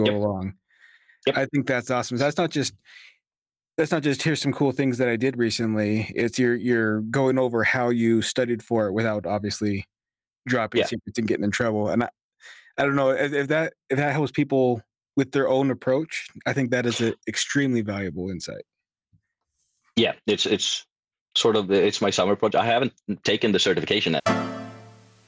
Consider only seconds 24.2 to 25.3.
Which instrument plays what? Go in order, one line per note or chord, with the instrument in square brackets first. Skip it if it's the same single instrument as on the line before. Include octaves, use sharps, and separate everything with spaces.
[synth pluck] A2 F#3 A3 C4 F4 D5 E5